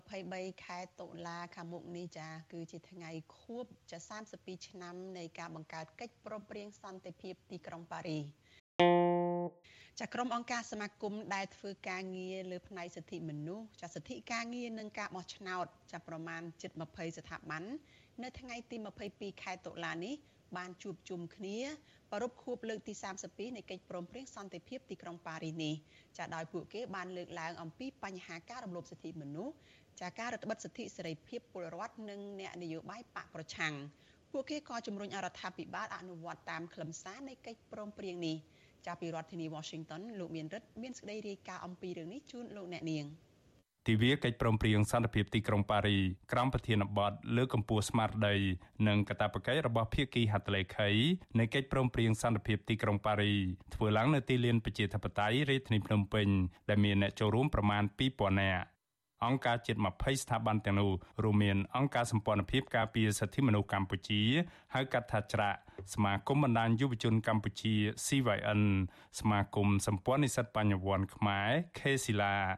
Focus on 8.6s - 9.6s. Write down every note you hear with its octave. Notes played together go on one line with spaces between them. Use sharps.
F3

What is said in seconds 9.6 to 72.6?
ចាក្រុមអង្គការសមាគមដែលធ្វើការងារលើផ្នែកសិទ្ធិមនុស្សចាសិទ្ធិការងារនិងការបោះឆ្នោតចាប្រមាណជិត20ស្ថាប័ន នៅថ្ងៃទី 22ខែតុលានេះ បានជួបជុំគ្នាប្រារព្ធខួបលើកទី 32នៃកិច្ចព្រមព្រៀងសន្តិភាពទីក្រុងប៉ារីសនេះ ចាដោយពួកគេបានលើកឡើងអំពីបញ្ហាការរំលោភសិទ្ធិមនុស្សចាការរដ្ឋបិទសិទ្ធិសេរីភាពពលរដ្ឋនិងអ្នកនយោបាយបកប្រឆាំងពួកគេក៏ជំរុញអរដ្ឋាភិបាលអនុវត្តតាមខ្លឹមសារនៃកិច្ចព្រមព្រៀងនេះ ចាប់ពីរដ្ឋធានី Washington លោកមានរិទ្ធមានសេចក្តីរាយការណ៍អំពីរឿងនេះជូនលោកអ្នកនាង ទិវាកិច្ចព្រមព្រៀងសន្តិភាពទីក្រុងប៉ារីក្រោមប្រធានបទលើកកម្ពស់ស្មារតីនិងកាតព្វកិច្ចរបស់ភាគីហត្ថលេខីនៃកិច្ចព្រមព្រៀងសន្តិភាពទីក្រុងប៉ារីធ្វើឡើងនៅទីលានប្រជាធិបតេយ្យរាជធានីភ្នំពេញ ដែលមានអ្នកចូលរួមប្រមាណ2000នាក់ អង្គការជិត20ស្ថាប័នទាំងនោះ រួមមានអង្គការសម្ព័ន្ធភាពការពារសិទ្ធិមនុស្សកម្ពុជាហៅកាត់ថាច្រាក់ សមាគមបណ្ដាញយុវជនកម្ពុជា CYN សមាគមសម្ព័ន្ធនិស្សិតបញ្ញវន្តខ្មែរ KSILA